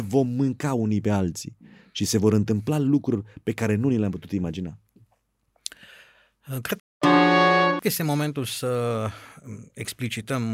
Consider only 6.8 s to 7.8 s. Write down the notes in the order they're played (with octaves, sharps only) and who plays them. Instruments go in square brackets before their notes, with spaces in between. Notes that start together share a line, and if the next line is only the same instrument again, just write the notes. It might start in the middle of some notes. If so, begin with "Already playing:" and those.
[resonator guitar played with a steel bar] F3 [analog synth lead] D4 [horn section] F#4 G#4 [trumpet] C#5